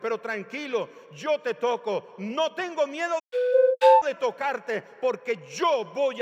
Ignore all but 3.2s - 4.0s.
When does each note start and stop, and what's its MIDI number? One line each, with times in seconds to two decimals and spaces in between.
3.33 3.67 71
3.52 3.73 72
3.82 3.93 72
3.82 3.98 81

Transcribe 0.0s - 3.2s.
Pero tranquilo, yo te toco, no tengo miedo